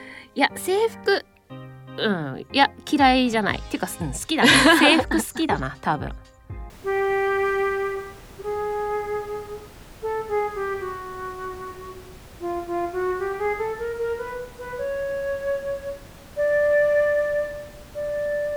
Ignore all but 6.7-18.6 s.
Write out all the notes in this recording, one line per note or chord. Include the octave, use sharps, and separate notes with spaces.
G4
G4
G#4
A4
G#4
G4
F#4
F4
F4
F#4
G4
G#4
A4
A#4
A#4
B4
B4
C#5
D5
D5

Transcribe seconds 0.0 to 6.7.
いや制服うん。いや嫌いじゃない。っていうか、うん、好きだな 制服好きだな多分。好